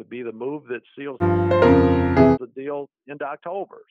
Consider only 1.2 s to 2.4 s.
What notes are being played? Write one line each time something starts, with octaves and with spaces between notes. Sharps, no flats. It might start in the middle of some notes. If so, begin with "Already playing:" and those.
Already playing: G2 F3
C5
F2 C#3 F3 A#4
C3 E3 G#4